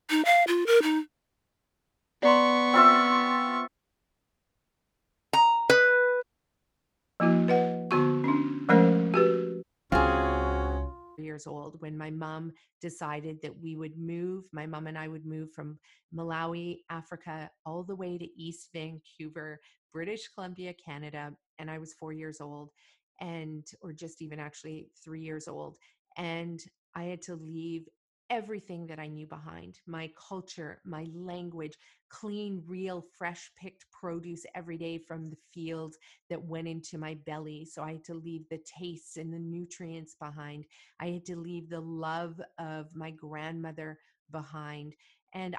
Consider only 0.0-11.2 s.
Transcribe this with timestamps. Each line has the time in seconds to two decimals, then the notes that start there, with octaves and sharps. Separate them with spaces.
0.10 D#4
0.25 F5
0.47 F4
0.67 A#4
0.82 D#4
2.23 B3 D5 A#5 C6 C#6
2.74 C4 F4 E5
5.33 A#5
5.70 B4
7.20 F3 A#3 E4 F#4
7.48 B4 D#5 F#5
7.91 D3 B3 F#4 C#6
8.24 C#4 D4
8.69 F3 G#3 A3 C#4 A#4 C5
9.14 F#4 G4 B4
9.92 C#2 C4 C#4 F4 F#4 G#4